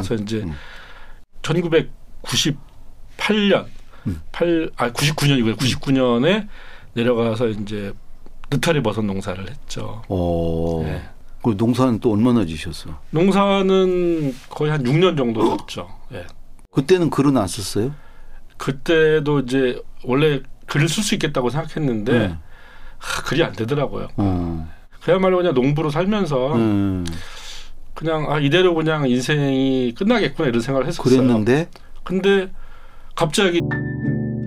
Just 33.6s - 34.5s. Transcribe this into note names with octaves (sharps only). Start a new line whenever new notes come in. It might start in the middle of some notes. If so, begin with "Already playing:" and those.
Already playing: E1 D2 D3
A6
E1 D2 D3 A3